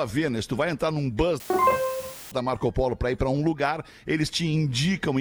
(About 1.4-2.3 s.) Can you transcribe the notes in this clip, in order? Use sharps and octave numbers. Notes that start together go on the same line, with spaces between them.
F#4
C6
C5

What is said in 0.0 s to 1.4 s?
a ver, né? Se tu vai entrar num bus